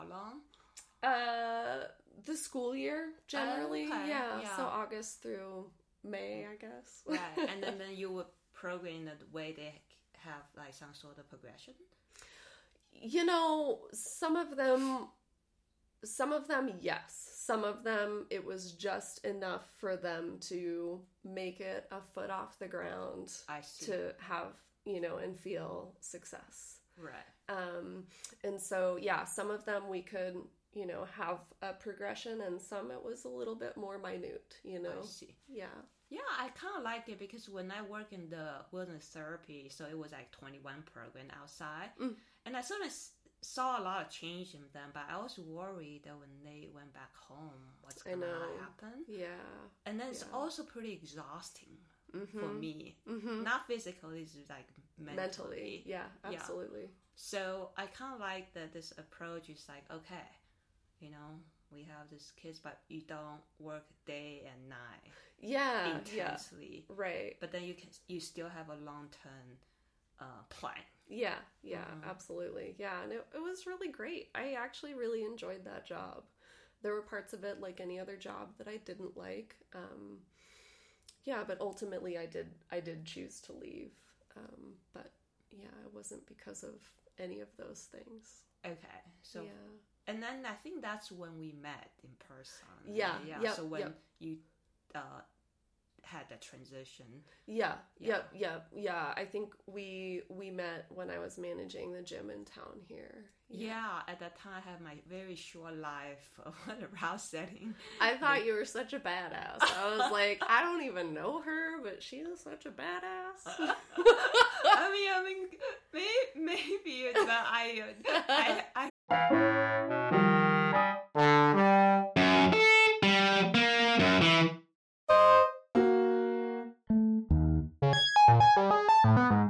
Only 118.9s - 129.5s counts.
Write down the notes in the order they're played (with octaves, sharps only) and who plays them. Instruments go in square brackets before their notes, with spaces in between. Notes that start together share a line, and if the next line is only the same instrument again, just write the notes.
[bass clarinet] E3 [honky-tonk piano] F5
[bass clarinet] A2 [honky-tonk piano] C#4 E4 C#5
[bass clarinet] B2
[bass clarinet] D#3 [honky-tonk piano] F3 G3
[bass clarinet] G3 [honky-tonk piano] G#5 D#6
[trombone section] D3
G3
[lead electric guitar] F#2
A4
G3
A#3
F#2
E3
[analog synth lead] C5 [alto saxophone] D#5
[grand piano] A#3 F#4
[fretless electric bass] A3
D#2
[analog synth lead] C#3
G#6
G#5
A#2
G#5
G3
G#4
A5
A2
B3
G#2